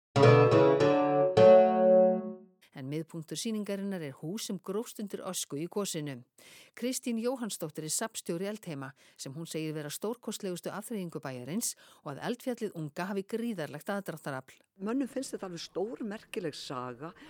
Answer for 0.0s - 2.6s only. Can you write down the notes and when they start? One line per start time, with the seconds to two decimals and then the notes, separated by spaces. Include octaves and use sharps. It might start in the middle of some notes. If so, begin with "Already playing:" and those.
0.16 C#3
0.23 B2 D3
0.51 C#3 E3
0.80 D3 F#3
1.37 F#3 A3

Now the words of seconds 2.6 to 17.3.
en miðpunktur síningarinnar er hús sem gróst undir ösku í gósinu. Kristín Jóhannsdóttir er sapstjóri Eldheima sem hún segir vera stórkostlegustu afþreyingu bæjarins og að eldfjallið unga hafi gríðarlegt aðdráttarafl. Mönnum finnst þetta alveg stór merkileg saga